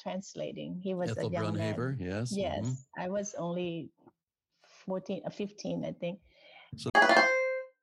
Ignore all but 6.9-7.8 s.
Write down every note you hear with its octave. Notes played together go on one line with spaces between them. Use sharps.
G#4
B4
F4
C5